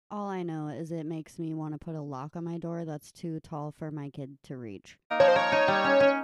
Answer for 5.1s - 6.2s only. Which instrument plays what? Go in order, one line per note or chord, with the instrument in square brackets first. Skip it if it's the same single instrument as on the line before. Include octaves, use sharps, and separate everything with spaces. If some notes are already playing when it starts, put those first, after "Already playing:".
Already playing: [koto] A#3 D#4 A#4
[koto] F3 [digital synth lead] C#5
[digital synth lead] C5
[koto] A#4 [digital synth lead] C#5
[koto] D#4
G3
C#4
C#4